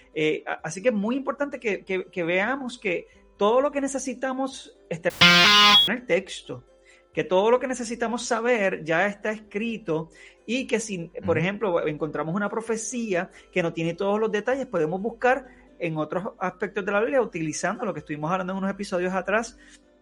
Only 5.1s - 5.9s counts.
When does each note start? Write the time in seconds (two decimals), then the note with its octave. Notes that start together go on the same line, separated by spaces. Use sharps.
5.22 F3
5.44 G#3